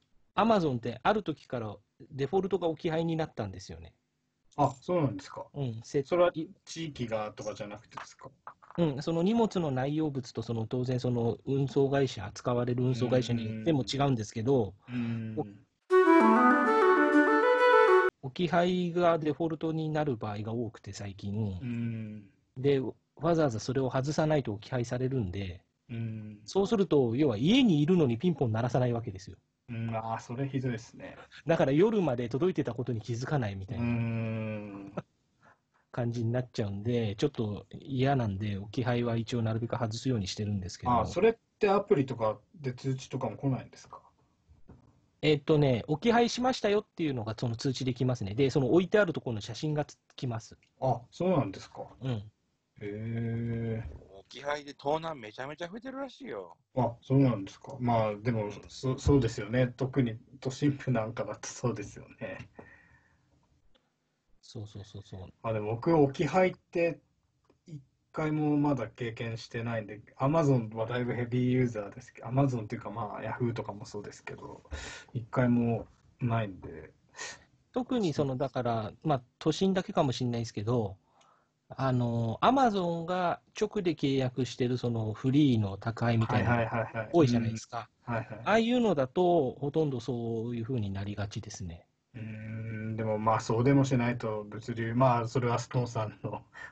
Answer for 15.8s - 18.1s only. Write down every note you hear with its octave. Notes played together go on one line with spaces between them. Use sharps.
F#4
E4
A3
B3
D4
A4
F#4
D4
D4
A4
B4
B4
A4
F#4